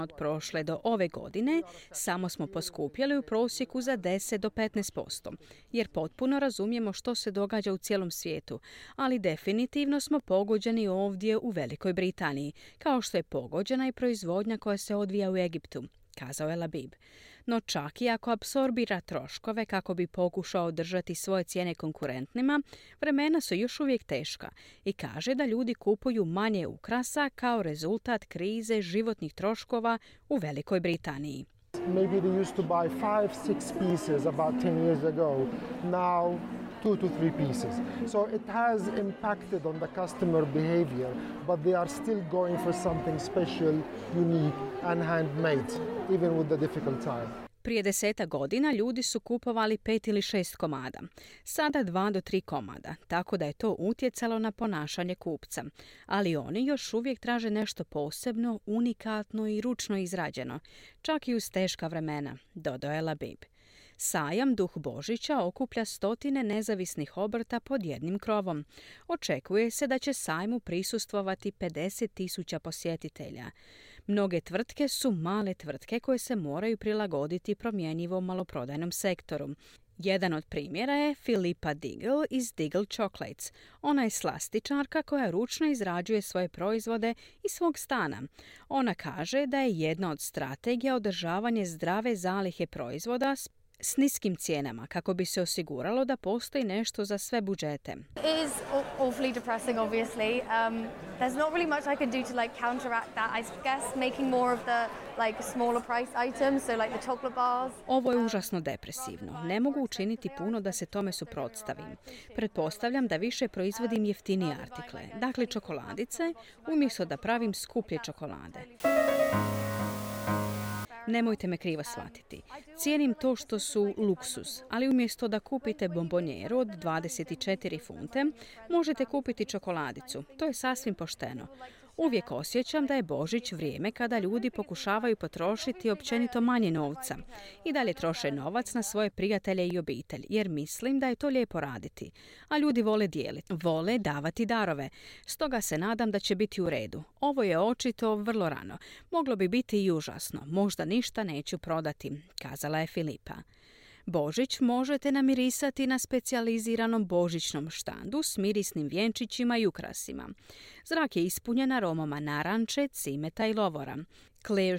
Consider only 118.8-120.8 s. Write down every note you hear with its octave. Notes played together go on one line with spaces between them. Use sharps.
C#4 E5
D#5
C#5
D#5
G#2
G#2
G#2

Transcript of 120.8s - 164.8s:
Nemojte me krivo shvatiti. Cijenim to što su luksus, ali umjesto da kupite bombonjeru od 24 funte, možete kupiti čokoladicu. To je sasvim pošteno. Uvijek osjećam da je Božić vrijeme kada ljudi pokušavaju potrošiti općenito manje novca i dalje troše novac na svoje prijatelje i obitelj, jer mislim da je to lijepo raditi. A ljudi vole dijeliti, vole davati darove. Stoga se nadam da će biti u redu. Ovo je očito vrlo rano. Moglo bi biti i užasno. Možda ništa neću prodati, kazala je Filipa. Božić možete namirisati na specijaliziranom božićnom štandu s mirisnim vjenčićima i ukrasima. Zrak je ispunjen aromama naranče, cimeta i lovora. Clear